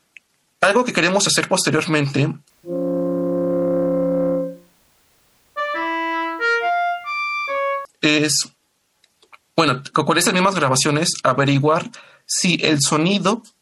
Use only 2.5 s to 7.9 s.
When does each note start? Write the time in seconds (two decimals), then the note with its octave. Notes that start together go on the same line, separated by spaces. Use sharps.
2.66 F3 C#4 F4 C5
5.57 D5
5.75 E4
6.40 A#4
6.62 F5
7.06 D6
7.48 C#5